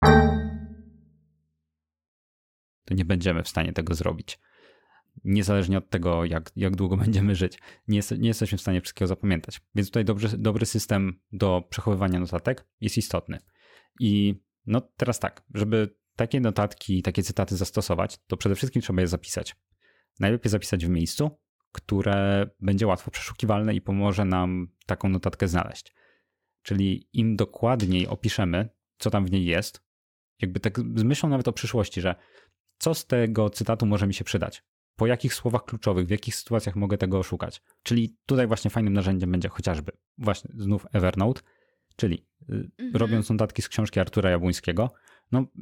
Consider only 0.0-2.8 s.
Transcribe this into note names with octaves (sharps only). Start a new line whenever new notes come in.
D#2 G#3 A3 G5 A#6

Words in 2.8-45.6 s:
to nie będziemy w stanie tego zrobić. Niezależnie od tego, jak, jak długo będziemy żyć, nie, nie jesteśmy w stanie wszystkiego zapamiętać. Więc tutaj dobry, dobry system do przechowywania notatek jest istotny. I no teraz tak, żeby takie notatki, takie cytaty zastosować, to przede wszystkim trzeba je zapisać. Najlepiej zapisać w miejscu, które będzie łatwo przeszukiwalne i pomoże nam taką notatkę znaleźć. Czyli im dokładniej opiszemy, co tam w niej jest, jakby tak z myślą nawet o przyszłości, że co z tego cytatu może mi się przydać, po jakich słowach kluczowych, w jakich sytuacjach mogę tego szukać. Czyli tutaj właśnie fajnym narzędziem będzie chociażby właśnie znów Evernote, czyli y, mhm. robiąc notatki z książki Artura Jabłońskiego, no